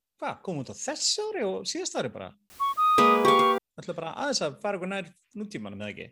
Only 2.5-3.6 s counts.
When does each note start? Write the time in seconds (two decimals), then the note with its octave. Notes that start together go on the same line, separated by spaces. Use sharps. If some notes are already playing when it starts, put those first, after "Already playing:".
2.60 C#6
2.77 D#6
2.98 G#3 A#3 B4
3.25 G4 F5 C#6
3.39 F5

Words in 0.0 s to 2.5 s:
hvað, kom út á þessu ári og síðast ári bara.